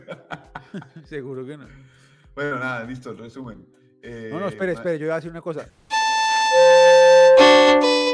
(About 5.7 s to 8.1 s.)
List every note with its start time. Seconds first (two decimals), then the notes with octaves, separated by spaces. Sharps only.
5.92 A5
6.52 C5
7.37 D4 F#4
7.82 B4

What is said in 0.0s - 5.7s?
Seguro que no. Bueno, nada, listo, el resumen. Eh, No, no, espere, ma- espere, yo iba a decir una cosa.